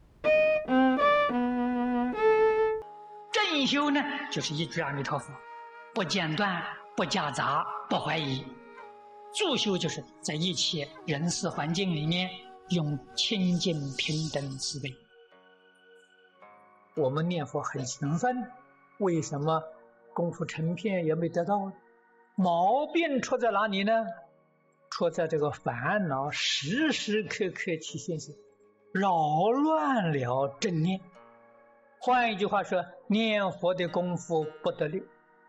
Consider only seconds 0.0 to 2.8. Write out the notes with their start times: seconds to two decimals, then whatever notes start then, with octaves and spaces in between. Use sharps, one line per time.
0.25 D#5
0.68 C4
0.99 D5
1.32 B3
2.16 A4